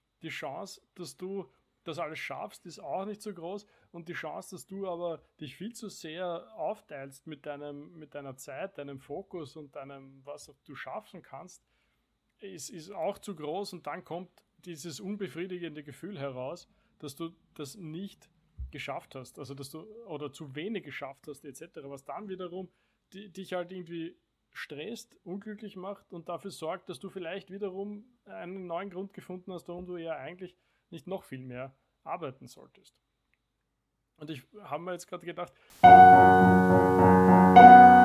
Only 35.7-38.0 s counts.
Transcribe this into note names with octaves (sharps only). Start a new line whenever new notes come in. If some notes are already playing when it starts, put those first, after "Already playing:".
F#2 F#5
F#2
F#2
F#2
F#2
F#2
B3 F#5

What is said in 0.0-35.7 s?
Die Chance, dass du das alles schaffst, ist auch nicht so groß. Und die Chance, dass du aber dich viel zu sehr aufteilst mit, deinem, mit deiner Zeit, deinem Fokus und deinem, was du schaffen kannst, ist, ist auch zu groß. Und dann kommt dieses unbefriedigende Gefühl heraus, dass du das nicht geschafft hast, also dass du oder zu wenig geschafft hast, etc., was dann wiederum die, dich halt irgendwie stresst, unglücklich macht und dafür sorgt, dass du vielleicht wiederum einen neuen Grund gefunden hast, warum du ja eigentlich nicht noch viel mehr arbeiten solltest. Und ich habe mir jetzt gerade gedacht,